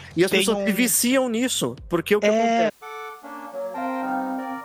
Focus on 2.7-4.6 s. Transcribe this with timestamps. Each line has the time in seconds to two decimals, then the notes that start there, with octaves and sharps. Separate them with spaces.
2.82 A4 F#5 D6
3.23 A#3 C#4 D4
3.53 F#3 A#3 C#5
3.74 C4 A#4 C5 F5 G5 A5
4.02 G3 B3 D#4 F5 G5 F6
4.38 A#4 D5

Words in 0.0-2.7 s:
E as Tem pessoas um- se viciam nisso, porque o que É.